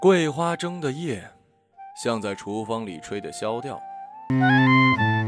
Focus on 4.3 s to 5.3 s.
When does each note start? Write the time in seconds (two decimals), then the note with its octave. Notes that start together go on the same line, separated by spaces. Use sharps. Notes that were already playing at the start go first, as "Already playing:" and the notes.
Already playing: C3
4.40 F#5
4.50 G#5
4.58 A5
4.67 C6
4.97 A2 A5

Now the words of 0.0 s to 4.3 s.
桂花蒸的夜，像在厨房里吹的箫调；